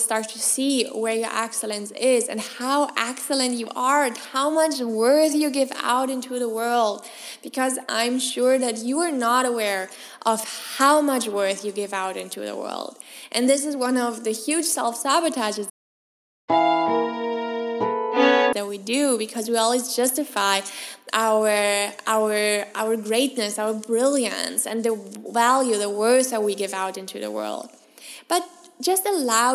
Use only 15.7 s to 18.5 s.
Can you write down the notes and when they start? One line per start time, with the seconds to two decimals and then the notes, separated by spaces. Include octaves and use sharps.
16.50 E3 F5
16.88 A#3 A#4
17.80 A4 B4 B5
18.14 B3 C#4 C#5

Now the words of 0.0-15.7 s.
start to see where your excellence is and how excellent you are and how much worth you give out into the world. Because i'm sure that you are not aware of how much worth you give out into the world. And this is one of the huge self sabotages